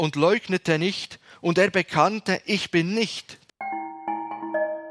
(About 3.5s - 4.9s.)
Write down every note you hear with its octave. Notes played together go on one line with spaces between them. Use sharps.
G5
E4
E4 G#5
G#5
E4
D#5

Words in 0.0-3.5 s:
und leugnete nicht, und er bekannte, ich bin nicht